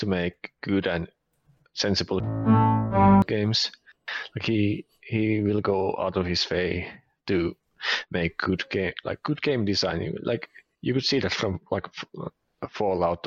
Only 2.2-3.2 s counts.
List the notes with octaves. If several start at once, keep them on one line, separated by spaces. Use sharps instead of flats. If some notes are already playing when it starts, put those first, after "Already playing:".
Already playing: A1
A2 A3
G1 G2 G3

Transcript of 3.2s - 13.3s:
games. Like he he will go out of his way to make good game, like good game design. Like you could see that from like Fallout